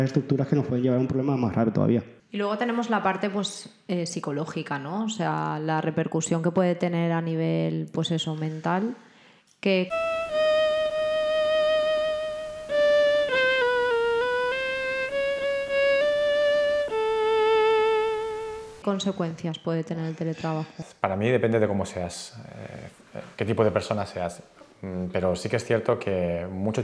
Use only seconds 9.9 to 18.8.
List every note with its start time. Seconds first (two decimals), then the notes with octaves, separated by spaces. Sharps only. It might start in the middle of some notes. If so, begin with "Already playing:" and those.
Already playing: E5
10.32 D#5
10.92 D#5
12.72 D5
13.31 C5
13.62 B4
13.91 A#4
14.21 B4
14.52 C5
15.11 C#5
15.41 C#5
15.71 C#5
16.01 D5
16.91 A4